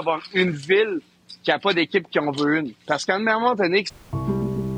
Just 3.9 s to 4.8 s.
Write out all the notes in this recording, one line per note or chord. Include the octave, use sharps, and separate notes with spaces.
C2 C#6
G3
G3
G3